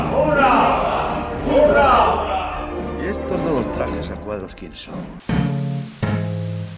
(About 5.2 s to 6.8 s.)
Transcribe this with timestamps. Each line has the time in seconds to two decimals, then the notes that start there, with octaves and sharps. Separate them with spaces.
5.29 C#3 F3 A3
6.02 G#2 E3 G#3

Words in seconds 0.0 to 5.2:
¡Hurra! ¡Hurra! ¿Y estos de los trajes a cuadros quién son?